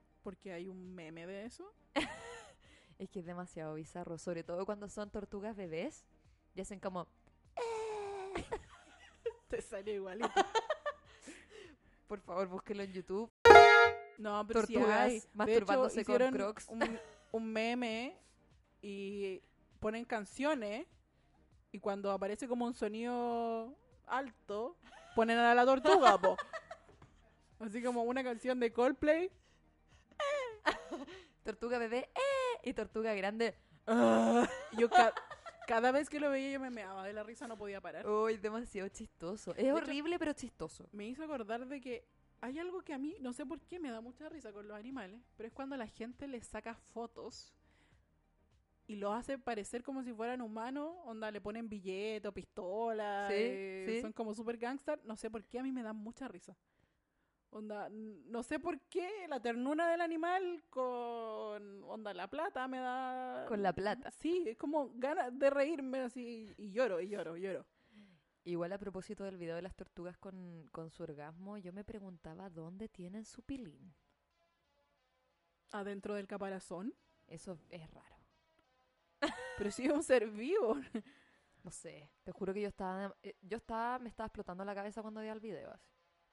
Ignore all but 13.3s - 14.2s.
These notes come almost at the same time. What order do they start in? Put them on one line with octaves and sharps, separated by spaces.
A#4 G#4 F5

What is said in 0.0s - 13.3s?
porque hay un meme de eso. Es que es demasiado bizarro, sobre todo cuando son tortugas bebés y hacen como... Te sale igualito. Por favor, búsquelo en YouTube.